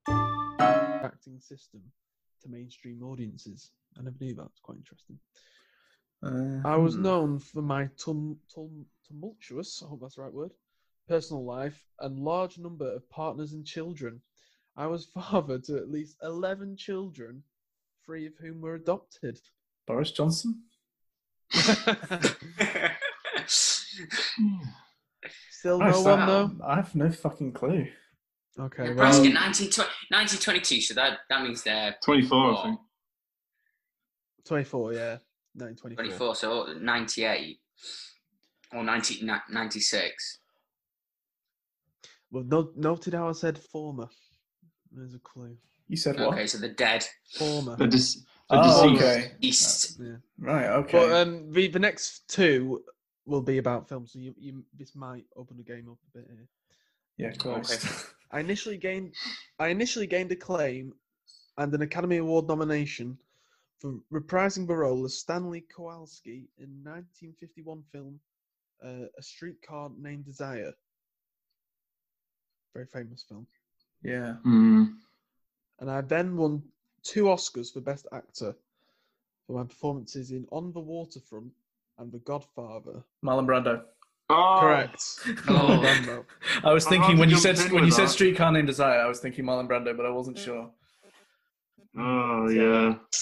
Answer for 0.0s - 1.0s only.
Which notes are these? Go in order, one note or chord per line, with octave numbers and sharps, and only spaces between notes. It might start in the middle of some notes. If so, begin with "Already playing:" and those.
A1 D4 A5 D6
D3 C#4 D#5 F#5 E6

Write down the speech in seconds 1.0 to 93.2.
acting system to mainstream audiences. I never knew that. It's quite interesting. Uh, I was hmm. known for my tum- tum- tumultuous, I hope that's the right word, personal life and large number of partners and children. I was father to at least 11 children, three of whom were adopted. Boris Johnson? Still no one I- though? I have no fucking clue. Okay, Nebraska, well, 1922, so that, that means they're 24, I think. 24, yeah. 1924. 24, so 98 or 90, 96. Well, no, noted how I said former. There's a clue. You said what? Okay, so the dead Former. The, dis- the Oh, deceased. okay. east. Yeah. Right, okay. But um, the, the next two will be about film, so you, you this might open the game up a bit here. yeah, Christ. I initially gained I initially gained acclaim and an Academy Award nomination for reprising the role of Stanley Kowalski in 1951 film uh, A Streetcar Named Desire. Very famous film. yeah. Hmm. And I then won two Oscars for Best Actor for my performances in On the Waterfront and The Godfather. Marlon Brando. Oh, Correct. Oh. Marlon Brando. I was thinking had when you said when with you said. Streetcar Named Desire, I was thinking Marlon Brando, but I wasn't sure. Oh, yeah.